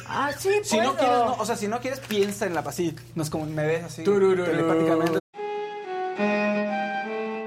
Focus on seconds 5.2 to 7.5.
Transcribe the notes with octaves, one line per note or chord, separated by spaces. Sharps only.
G#4
F#4
G#3 D#5
G5
A3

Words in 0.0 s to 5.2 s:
Ah, sí, Si no puedo. quieres, no, o sea, si no quieres, piensa en la así, no es como me ves así Turururu. telepáticamente.